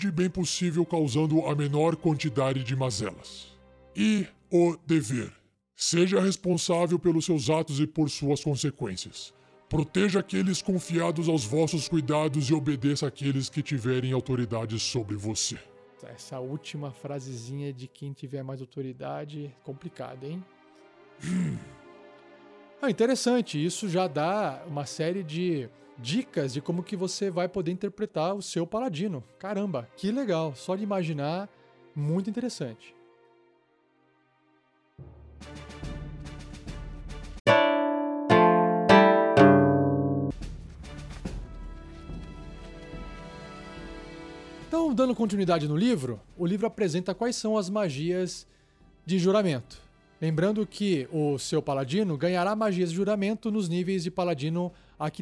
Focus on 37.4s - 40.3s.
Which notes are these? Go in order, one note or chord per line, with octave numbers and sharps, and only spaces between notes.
D4 E4 C#5 D5
F3 A3 F4
G3 E4 G4 A4
G2 C#3